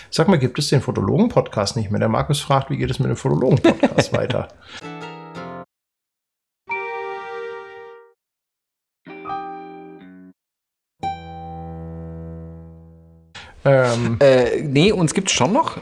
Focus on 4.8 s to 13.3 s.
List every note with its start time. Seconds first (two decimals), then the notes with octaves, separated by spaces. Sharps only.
4.81 E3 D4 A4 E5 F#5
5.01 G#4 A#4 E5 A#5
5.35 F2 C3 F4
6.69 G4 A#4 A#5 D7
9.07 F2 D#4 G4
9.25 G5 D6 D#6
10.01 F#2
11.03 E2 G5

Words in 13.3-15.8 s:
Ähm, äh, nee, uns gibt es schon noch.